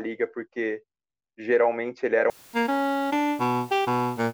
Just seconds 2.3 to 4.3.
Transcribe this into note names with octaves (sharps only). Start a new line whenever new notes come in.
A#3
C#4
D4
B2
G4
B2
A#2